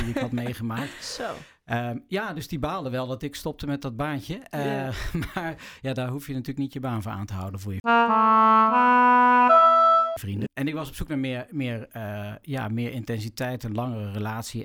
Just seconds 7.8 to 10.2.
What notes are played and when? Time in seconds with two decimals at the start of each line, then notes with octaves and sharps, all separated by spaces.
7.86 A#3
8.09 A3
8.71 B3
9.50 E5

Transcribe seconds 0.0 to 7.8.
ik had meegemaakt. Zo. Uh, ja, dus die baalden wel dat ik stopte met dat baantje. Yeah. maar ja, daar hoef je natuurlijk niet je baan voor aan te houden voor je